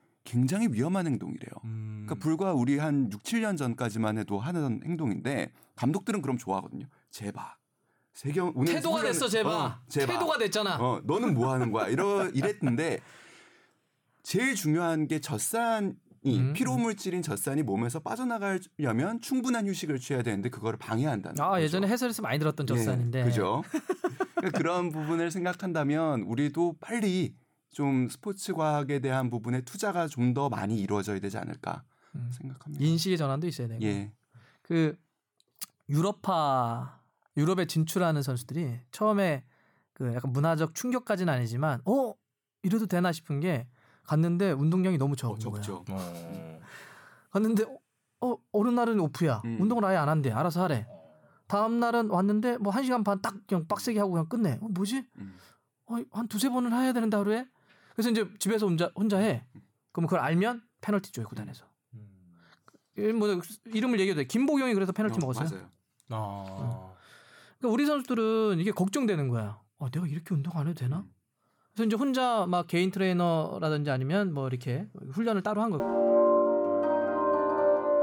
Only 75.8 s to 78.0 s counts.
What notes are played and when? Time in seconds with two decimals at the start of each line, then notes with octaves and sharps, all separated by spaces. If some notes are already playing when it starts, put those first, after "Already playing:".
Already playing: A#2 G3 A#3 G4
75.89 D3
76.07 F3
76.26 G2
76.45 A#3
76.64 G2
76.82 D#3 D#4
77.02 C3
77.07 F4
77.20 G3
77.33 D4
77.39 C3
77.49 D#4
77.58 F3 D4
77.77 D3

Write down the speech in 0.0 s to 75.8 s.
굉장히 위험한 행동이래요. 음. 그러니까 불과 우리 한 6, 7년 전까지만 해도 하는 행동인데 감독들은 그럼 좋아하거든요. 제발. 세경 오늘 태도가 훈련을- 됐어 제발. 어, 제발. 태도가 됐잖아. 어, 너는 뭐 하는 거야? 이러 이랬는데 제일 중요한 게 젖산 음. 피로 물질인 젖산이 몸에서 빠져나가려면 충분한 휴식을 취해야 되는데 그거를 방해한다는 아 거죠. 예전에 해설에서 많이 들었던 예, 젖산인데. 그죠. 그러니까 그런 부분을 생각한다면 우리도 빨리 좀 스포츠 과학에 대한 부분에 투자가 좀 더 많이 이루어져야 되지 않을까 음. 생각합니다. 인식의 전환도 있어야 되고. 예. 그 유럽파 유럽에 진출하는 선수들이 처음에 그 약간 문화적 충격까지는 아니지만 어 이래도 되나 싶은 게 갔는데 운동량이 너무 적은 어, 거야. 적죠. 어. 갔는데 어 어느 날은 오프야. 음. 운동을 아예 안 한대. 알아서 하래. 다음 날은 왔는데 뭐한 시간 반 딱 그냥 빡세게 하고 그냥 끝내. 어 뭐지? 음. 어, 한 두세 번은 해야 되는데 하루에. 그래서 이제 집에서 혼자 혼자 해. 그럼 그걸 알면 페널티 줘 구단에서. 음. 일- 뭐 이름을 얘기해도 돼. 김보경이 그래서 페널티 어, 먹었어요. 맞아요. 아. 그러니까 우리 선수들은 이게 걱정되는 거야. 어, 내가 이렇게 운동 안 해도 되나? 그래서 이제 혼자 막 개인 트레이너라든지 아니면 뭐 이렇게 훈련을 따로 한 거야.